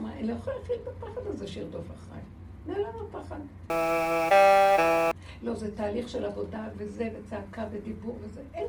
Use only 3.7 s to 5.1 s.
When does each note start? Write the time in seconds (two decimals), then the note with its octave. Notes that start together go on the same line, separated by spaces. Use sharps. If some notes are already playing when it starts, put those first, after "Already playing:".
Already playing: E3
4.31 G3
4.78 E3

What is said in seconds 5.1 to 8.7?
לא, זה תהליך של עבודה וזה, וצעקה ודיבור וזה. אין